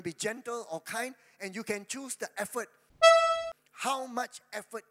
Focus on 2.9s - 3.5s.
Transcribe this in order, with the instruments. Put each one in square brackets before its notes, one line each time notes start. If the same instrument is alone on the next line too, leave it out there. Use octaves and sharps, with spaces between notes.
[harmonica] E5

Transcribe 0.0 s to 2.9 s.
to be gentle or kind, and you can choose the effort,